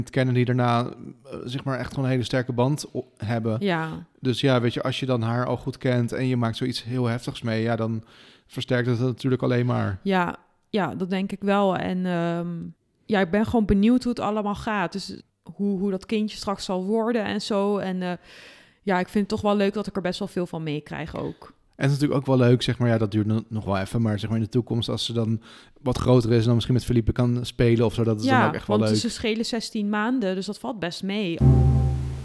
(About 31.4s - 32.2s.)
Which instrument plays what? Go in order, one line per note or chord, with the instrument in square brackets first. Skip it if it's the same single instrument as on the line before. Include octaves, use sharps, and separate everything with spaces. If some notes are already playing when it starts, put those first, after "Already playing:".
Already playing: [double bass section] D2 C3